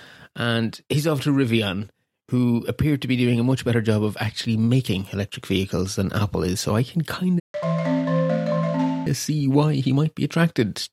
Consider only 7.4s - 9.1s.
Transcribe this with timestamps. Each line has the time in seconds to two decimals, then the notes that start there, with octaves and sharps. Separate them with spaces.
7.54 D5
7.62 E3 E5
7.78 E5
7.85 C4 D5
8.07 E3 C5
8.30 A3 D5
8.46 D5
8.52 E3
8.63 E5
8.74 C4
8.79 A5